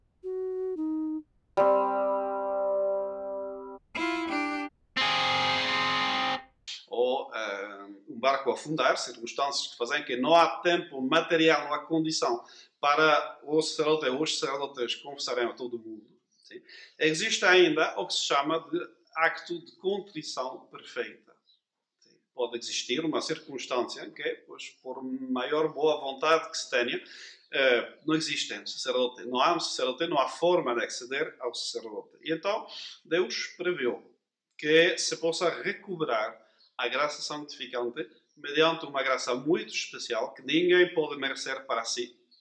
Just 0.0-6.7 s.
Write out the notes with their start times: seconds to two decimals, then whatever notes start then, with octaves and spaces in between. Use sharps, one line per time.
0.24 F#4
0.77 D#4
1.57 G3 C4
3.95 E4 F4
4.29 D4 G4
4.97 C4 G#4